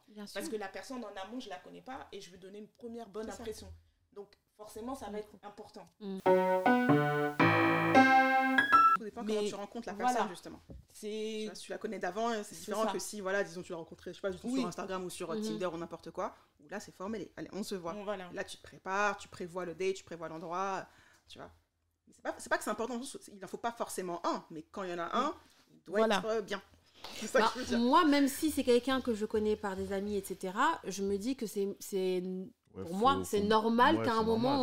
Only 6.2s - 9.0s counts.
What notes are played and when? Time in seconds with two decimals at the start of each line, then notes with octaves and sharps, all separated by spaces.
6.26 F#3
6.66 B3
6.89 D3
7.40 A1
7.95 C4
8.58 G#6
8.72 E6